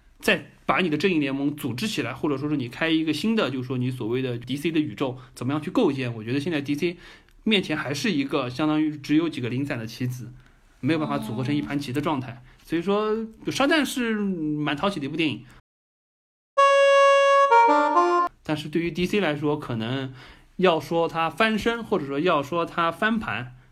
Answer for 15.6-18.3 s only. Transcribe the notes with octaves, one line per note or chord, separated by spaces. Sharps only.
C#5
A#4
D4
F4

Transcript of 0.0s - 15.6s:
再把你的正义联盟组织起来，或者说是你开一个新的，就是说你所谓的 DC 的宇宙，怎么样去构建？我觉得现在 DC 面前还是一个相当于只有几个零散的棋子，没有办法组合成一盘棋的状态。所以说，沙赞是蛮讨喜的一部电影，